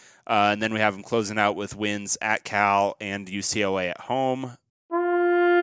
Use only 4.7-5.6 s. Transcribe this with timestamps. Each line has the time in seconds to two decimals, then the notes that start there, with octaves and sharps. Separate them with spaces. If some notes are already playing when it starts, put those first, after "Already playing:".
4.93 F4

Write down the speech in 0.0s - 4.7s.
Uh, and then we have them closing out with wins at Cal and UCLA at home.